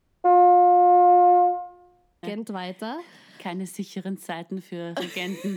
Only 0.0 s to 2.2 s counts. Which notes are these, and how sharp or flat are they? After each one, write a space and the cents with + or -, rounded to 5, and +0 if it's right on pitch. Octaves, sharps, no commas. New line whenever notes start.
F4 +30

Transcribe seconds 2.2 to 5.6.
Regent weiter, Keine sicheren Zeiten für Regenten.